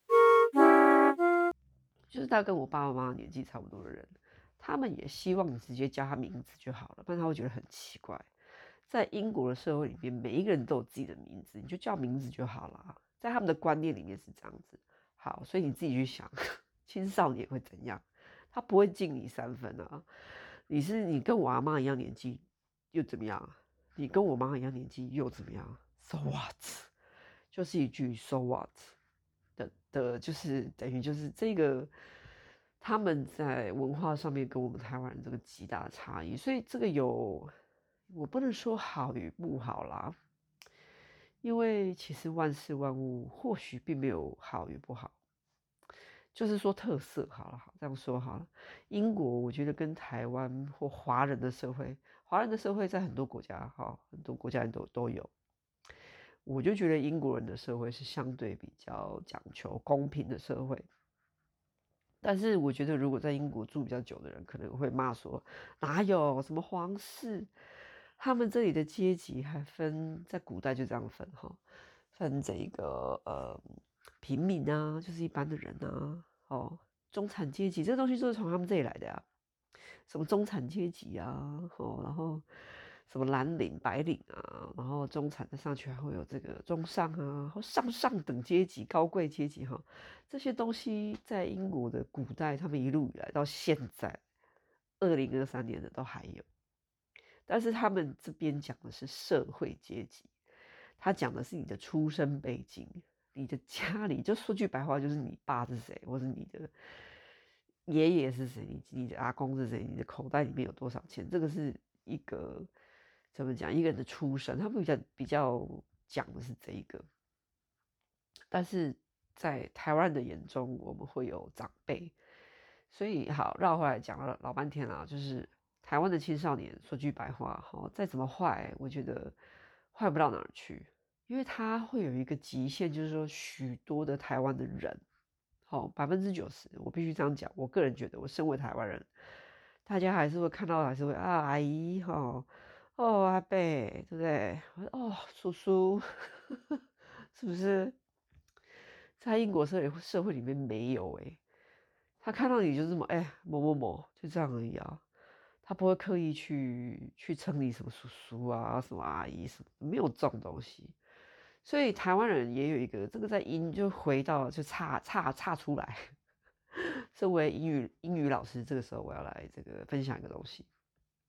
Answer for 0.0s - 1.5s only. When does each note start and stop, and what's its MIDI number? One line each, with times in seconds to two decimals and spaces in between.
0.10 0.42 68
0.10 0.42 70
0.10 0.42 85
0.56 1.09 61
0.56 1.09 64
0.56 1.09 67
0.56 1.09 74
1.17 1.48 65